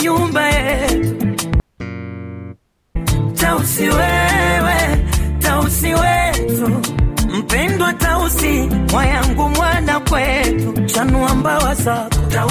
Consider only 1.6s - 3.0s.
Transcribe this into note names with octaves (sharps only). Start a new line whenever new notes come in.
F#2 A#2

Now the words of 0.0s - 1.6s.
nyumba yetu.